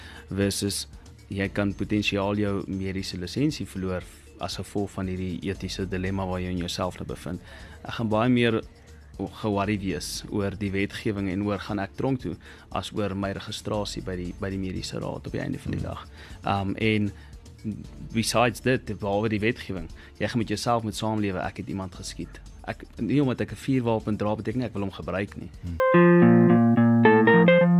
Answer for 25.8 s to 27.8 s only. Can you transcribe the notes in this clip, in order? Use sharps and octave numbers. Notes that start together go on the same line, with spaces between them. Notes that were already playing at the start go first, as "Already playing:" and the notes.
Already playing: C5
F3
A#2
A#2
A#2
A2 A4
A#4
F3
C5
F3